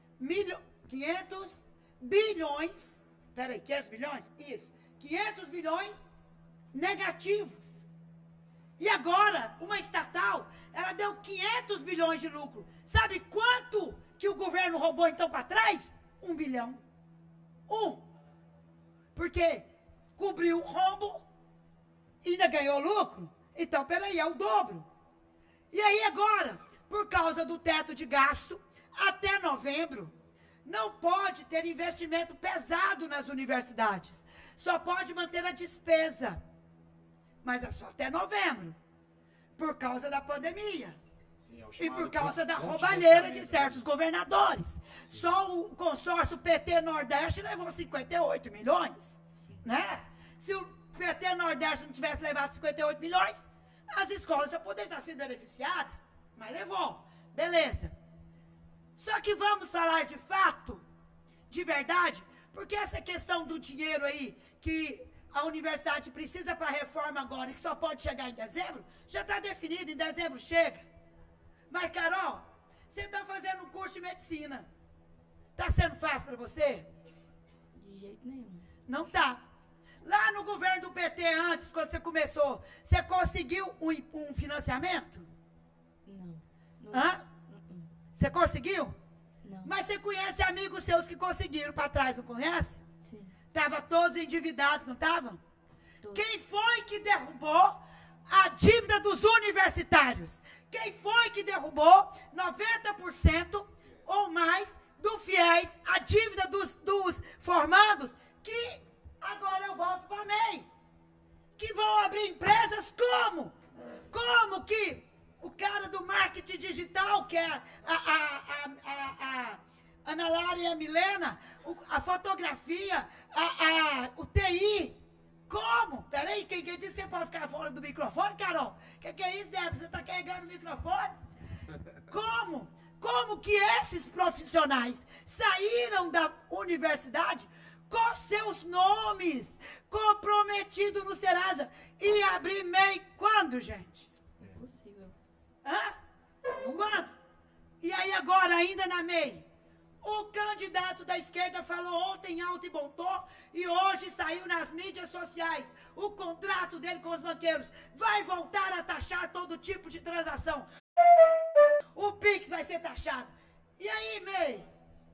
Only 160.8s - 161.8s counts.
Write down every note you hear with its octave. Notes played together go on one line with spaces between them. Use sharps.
F5
E5
D5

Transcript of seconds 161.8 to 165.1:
O Pix vai ser taxado. E aí, MEI?